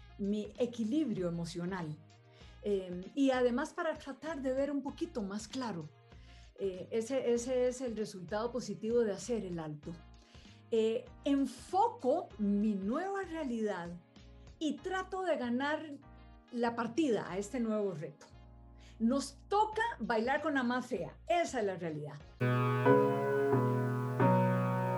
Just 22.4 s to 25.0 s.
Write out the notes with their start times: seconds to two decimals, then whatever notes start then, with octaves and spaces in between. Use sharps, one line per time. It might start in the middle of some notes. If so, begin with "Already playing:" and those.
Already playing: B2 G#3
22.85 C#3 G#3 B4
23.52 B2 G#3
24.20 B2 F#3